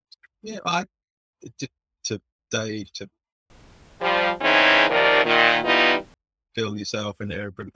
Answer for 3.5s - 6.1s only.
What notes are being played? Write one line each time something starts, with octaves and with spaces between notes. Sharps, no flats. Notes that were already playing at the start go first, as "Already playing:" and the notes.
F3 G3
E2 C#3 E3 C4 C#4 D#4
D#2 C3 D#3 F3 A#4 D5
A#2 D#3
E3 G3 B3 D#4 F4 B4